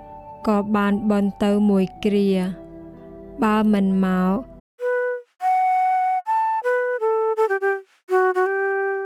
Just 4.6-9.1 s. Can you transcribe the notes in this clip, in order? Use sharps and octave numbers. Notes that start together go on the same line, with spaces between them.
B4
F#5
A5
B4
A4
A4
G4
G4
F#4
F#4
G4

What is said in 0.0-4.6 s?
ក៏បានបន់ទៅមួយគ្រាបើមិនមក